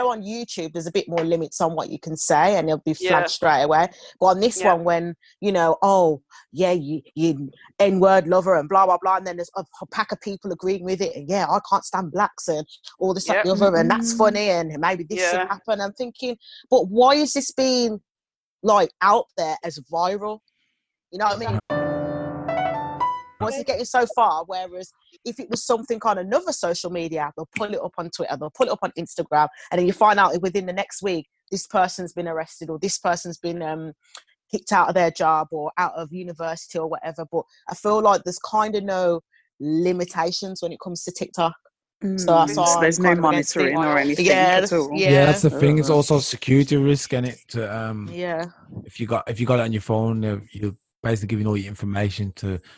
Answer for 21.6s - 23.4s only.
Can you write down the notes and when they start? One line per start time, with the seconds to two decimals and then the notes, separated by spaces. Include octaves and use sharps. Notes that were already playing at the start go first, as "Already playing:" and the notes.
21.70 F#1 E2 D3 D5
22.48 E5
22.57 F#5
22.65 E5
22.74 A5
23.00 B5